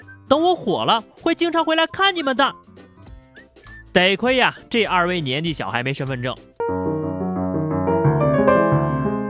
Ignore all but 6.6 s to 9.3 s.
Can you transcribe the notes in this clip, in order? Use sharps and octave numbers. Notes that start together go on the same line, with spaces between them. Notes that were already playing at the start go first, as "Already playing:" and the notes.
Already playing: A#4
F#2
D#3
F#2
F#3
F#2
D#3
F#2
E3 A#4
D2
C3 D5
G#3 C#5
C5 D5
E3
D2
C3
G#3